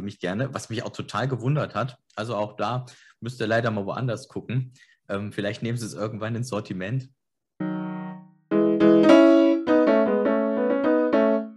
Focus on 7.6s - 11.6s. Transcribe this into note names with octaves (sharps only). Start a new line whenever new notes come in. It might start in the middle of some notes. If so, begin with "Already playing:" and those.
Already playing: D#3 F#3
E3 G#3
E3 G#3
D#4
C#4 E4
B3 D#4
A3 C#4
G#3 B3
A3 C#4
B3
C#4
B3 D#4
A3 C#4